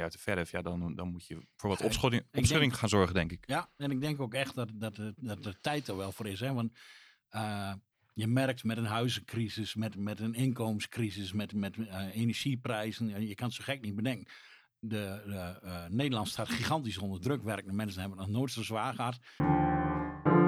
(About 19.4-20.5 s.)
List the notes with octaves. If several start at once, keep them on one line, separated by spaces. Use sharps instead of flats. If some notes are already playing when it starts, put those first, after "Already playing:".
Already playing: D#2 D3 F3
D3 F3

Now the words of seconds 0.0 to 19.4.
uit de verf. Ja, dan, dan moet je voor wat opschudding, opschudding gaan zorgen, denk ik. Ja, en ik denk ook echt dat, dat, dat de tijd er wel voor is. Hè? Want uh, je merkt met een huizencrisis, met, met een inkomenscrisis, met, met uh, energieprijzen, je kan het zo gek niet bedenken de, de uh, Nederland staat gigantisch onder druk. Werkende mensen hebben het nog nooit zo zwaar gehad.